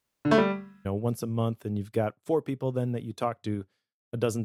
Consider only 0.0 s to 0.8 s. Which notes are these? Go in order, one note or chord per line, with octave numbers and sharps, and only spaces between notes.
D3
A3
G3